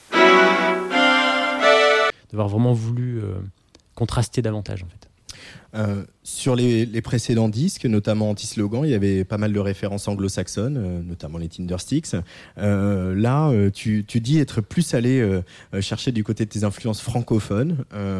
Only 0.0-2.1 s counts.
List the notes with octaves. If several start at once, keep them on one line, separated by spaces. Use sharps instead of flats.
F#3 G3 B3 C#4 E4 F#4
C4 D4 F5 C6
A4 D5 E5 F#5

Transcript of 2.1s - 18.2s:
d'avoir vraiment voulu euh, contraster davantage, en fait. Euh, sur les, les précédents disques, notamment Anti-Slogan, il y avait pas mal de références anglo-saxonnes, euh, notamment les Tindersticks. Euh, là, euh, tu, tu dis être plus allé chercher du côté de tes influences francophones.